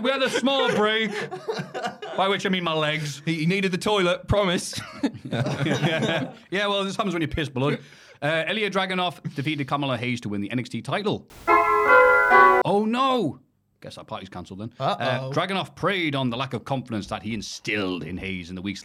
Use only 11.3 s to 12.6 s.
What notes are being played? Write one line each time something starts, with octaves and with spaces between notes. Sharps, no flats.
E4 G#4 C6
C#4 B4
B3 F#4 G4 F#5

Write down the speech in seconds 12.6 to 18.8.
Oh no! Guess that party's cancelled then. Uh, Uh-oh. Dragunov preyed on the lack of confidence that he instilled in Hayes in the weeks